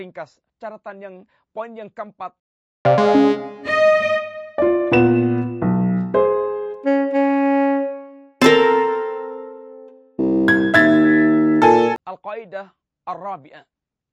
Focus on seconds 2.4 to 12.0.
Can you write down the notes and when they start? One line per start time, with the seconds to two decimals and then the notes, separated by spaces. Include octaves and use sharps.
2.85 C3 D5 F5
2.98 G#3
3.15 C#4
3.68 D#5
4.58 F4 D5
4.91 A#2 B3 E7
5.62 B1
6.14 G#4 C5
6.85 C#4
7.13 C#4
8.41 C4 A4 A#4 A5
10.18 C2
10.48 G#6
10.74 D#2 E5 G#6 A6
11.62 A#2 A4 G#5